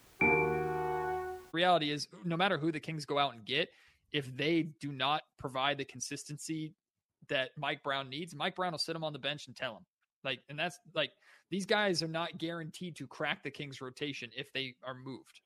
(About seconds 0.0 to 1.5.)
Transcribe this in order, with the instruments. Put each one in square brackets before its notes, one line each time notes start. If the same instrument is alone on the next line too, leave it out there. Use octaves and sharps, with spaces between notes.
[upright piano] D#2 A#3 [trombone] F#4 [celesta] D7